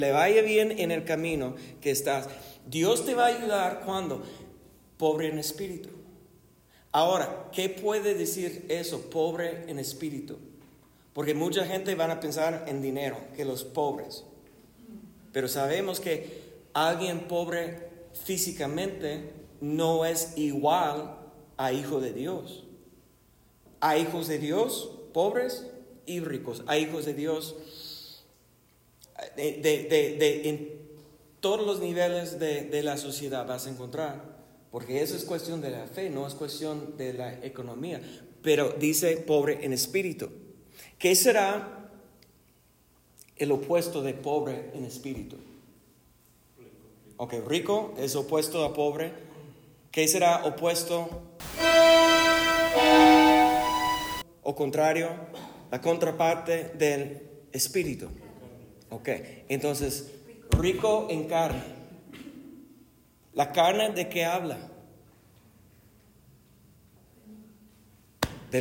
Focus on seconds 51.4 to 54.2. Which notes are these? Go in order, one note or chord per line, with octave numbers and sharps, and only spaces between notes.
E4 E5 G6 D7
D#4 B4 F#5 G5 A5
B5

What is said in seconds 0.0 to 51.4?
le vaya bien en el camino que estás. Dios te va a ayudar cuando pobre en espíritu. Ahora, ¿qué puede decir eso, pobre en espíritu? Porque mucha gente van a pensar en dinero, que los pobres. Pero sabemos que alguien pobre físicamente no es igual a hijo de Dios. Hay hijos de Dios pobres y ricos. Hay hijos de Dios de, de, de, en todos los niveles de, la sociedad vas a encontrar. Porque eso es cuestión de la fe, no es cuestión de la economía. Pero dice pobre en espíritu. ¿Qué será el opuesto de pobre en espíritu? Ok, rico es opuesto a pobre. ¿Qué será opuesto